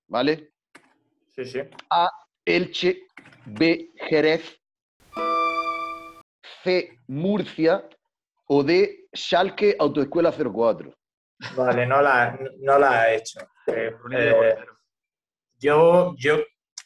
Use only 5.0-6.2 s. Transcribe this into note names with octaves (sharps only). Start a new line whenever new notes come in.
E4 B4 D6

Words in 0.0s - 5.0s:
¿Vale? Sí, sí. A. Elche, B. Jerez,